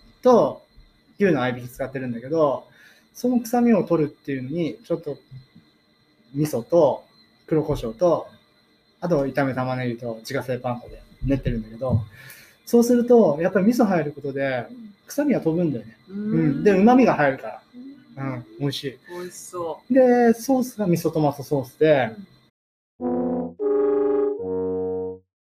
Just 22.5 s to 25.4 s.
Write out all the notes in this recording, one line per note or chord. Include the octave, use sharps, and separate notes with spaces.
F2 F3 B3
D4 G4 G#4
F#2 A#4